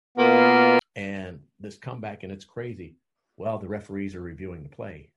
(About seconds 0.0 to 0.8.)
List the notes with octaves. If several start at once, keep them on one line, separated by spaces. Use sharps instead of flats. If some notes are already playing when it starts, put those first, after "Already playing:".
B2 A#3 B3 F4